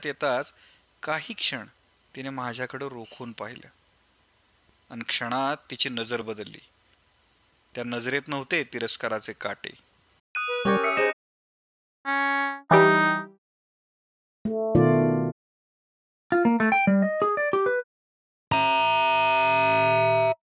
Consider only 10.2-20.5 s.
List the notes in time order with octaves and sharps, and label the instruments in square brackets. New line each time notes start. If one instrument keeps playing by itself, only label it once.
[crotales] D#6 F#6 D#7
[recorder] B4
[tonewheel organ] G3 [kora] C#4 G4 C#5 [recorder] A#4
[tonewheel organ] E5 [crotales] D#6 C#7
[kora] D#4 [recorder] G#4 [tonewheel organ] C5 [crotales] A#6 E7
[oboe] C#4
[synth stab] E3 G3 G4 [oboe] D#4
[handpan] A3
B2 D#3 A3 F4 D5
[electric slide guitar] F4
A#3
A3
G5
G3
D#5
G#4
D5
G4
B4
[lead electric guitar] E5 A#5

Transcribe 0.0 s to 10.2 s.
येताच काही क्षण तिने माझ्याकडं रोखून पाहिलं. आणि क्षणात तिची नजर बदलली. त्या नजरेत नव्हते तिरस्काराचे काटे.